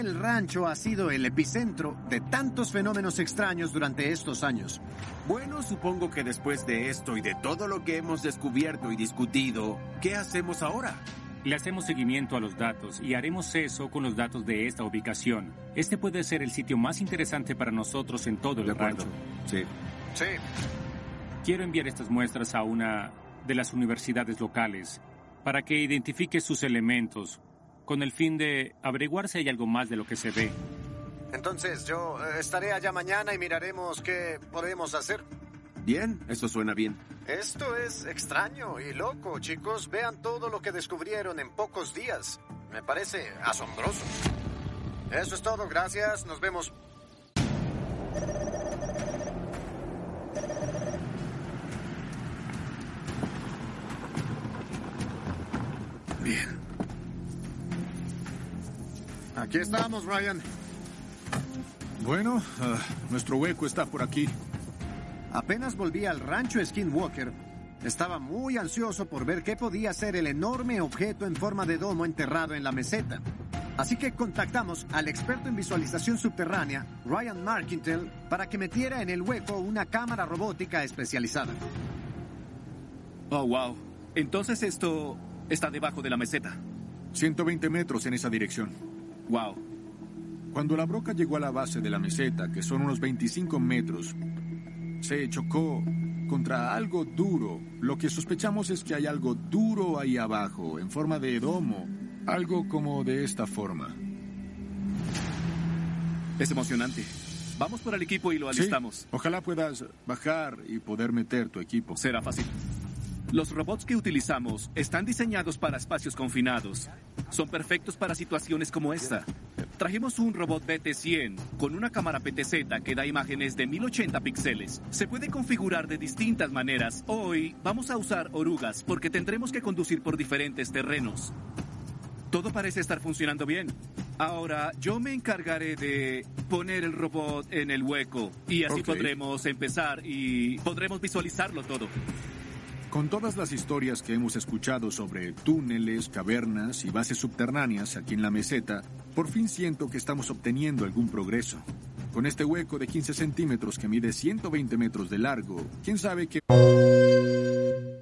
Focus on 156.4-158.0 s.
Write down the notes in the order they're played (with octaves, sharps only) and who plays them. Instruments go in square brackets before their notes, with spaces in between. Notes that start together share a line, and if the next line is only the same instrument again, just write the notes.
[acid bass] B2 [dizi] C5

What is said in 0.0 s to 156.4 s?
el rancho ha sido el epicentro de tantos fenómenos extraños durante estos años. Bueno, supongo que después de esto y de todo lo que hemos descubierto y discutido, ¿qué hacemos ahora? Le hacemos seguimiento a los datos y haremos eso con los datos de esta ubicación. Este puede ser el sitio más interesante para nosotros en todo el rancho. Sí. Sí. Quiero enviar estas muestras a una de las universidades locales para que identifique sus elementos con el fin de averiguar si hay algo más de lo que se ve. Entonces yo eh, estaré allá mañana y miraremos qué podemos hacer. Bien, eso suena bien. Esto es extraño y loco, chicos. Vean todo lo que descubrieron en pocos días. Me parece asombroso. Eso es todo, gracias. Nos vemos. Aquí estamos, Ryan. Bueno, ah, nuestro hueco está por aquí. Apenas volví al rancho Skinwalker, estaba muy ansioso por ver qué podía ser el enorme objeto en forma de domo enterrado en la meseta. Así que contactamos al experto en visualización subterránea, Ryan Markintel, para que metiera en el hueco una cámara robótica especializada. Oh, wow. Entonces esto está debajo de la meseta. 120 metros en esa dirección. Wow. Cuando la broca llegó a la base de la meseta, que son unos 25 metros, se chocó contra algo duro. Lo que sospechamos es que hay algo duro ahí abajo, en forma de domo. Algo como de esta forma. Es emocionante. Vamos por el equipo y lo Sí, alistamos. Ojalá puedas bajar y poder meter tu equipo. Será fácil. Los robots que utilizamos están diseñados para espacios confinados. Son perfectos para situaciones como esta. Trajimos un robot BT-100 con una cámara PTZ que da imágenes de 1080 píxeles. Se puede configurar de distintas maneras. Hoy vamos a usar orugas porque tendremos que conducir por diferentes terrenos. Todo parece estar funcionando bien. Ahora yo me encargaré de poner el robot en el hueco y así podremos empezar y podremos visualizarlo todo. Con todas las historias que hemos escuchado sobre túneles, cavernas y bases subterráneas aquí en la meseta, por fin siento que estamos obteniendo algún progreso. Con este hueco de 15 centímetros que mide 120 metros de largo, quién sabe que